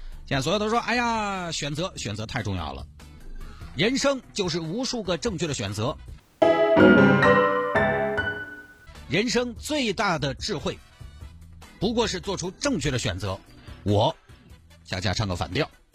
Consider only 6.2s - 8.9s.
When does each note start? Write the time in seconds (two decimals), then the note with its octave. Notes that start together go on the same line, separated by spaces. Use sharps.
6.42 E4 G#4 E5
6.76 D2 G#2 F#3 B3 C#4 F6
6.96 C#3 G3 C4
7.23 B4 D5 C6 E6 A#6
7.75 C#2 E5 A6
8.18 F#6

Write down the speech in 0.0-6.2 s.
现在所有都说：“哎呀，选择选择太重要了。”人生就是无数个正确的选择，